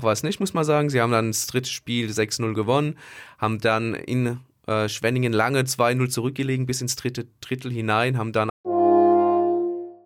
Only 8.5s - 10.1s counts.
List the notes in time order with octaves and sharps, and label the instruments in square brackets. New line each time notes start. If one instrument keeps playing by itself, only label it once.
[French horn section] G#2 F4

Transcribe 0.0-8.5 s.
war es nicht, muss man sagen. Sie haben dann das dritte Spiel 6-0 gewonnen, haben dann in äh, Schwenningen lange 2-0 zurückgelegen bis ins dritte Drittel hinein, haben dann